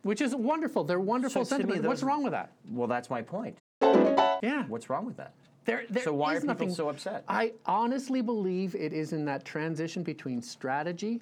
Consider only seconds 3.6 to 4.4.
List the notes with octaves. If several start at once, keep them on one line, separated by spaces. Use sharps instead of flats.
C#4 A4 C5 E5 F#5 A5
F#3 G#3 B3 C4 D4 E4
C#4 C#5 D#5
C#5 E5 F#5 A5 B5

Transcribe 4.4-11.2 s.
Yeah. What's wrong with that? There, there So why is are people nothing- so upset? I honestly believe it is in that transition between strategy,